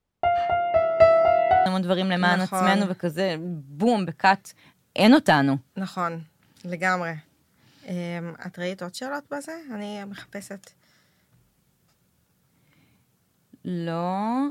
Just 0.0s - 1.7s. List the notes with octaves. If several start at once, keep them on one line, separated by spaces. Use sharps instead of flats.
F5
F5
E5
E5
F5
F#5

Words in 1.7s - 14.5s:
המון דברים למען נכון. עצמנו, וכזה, בום, בקאט, אין אותנו. נכון, לגמרי. אמ, את ראית עוד שאלות בזה? אני מחפשת. לא,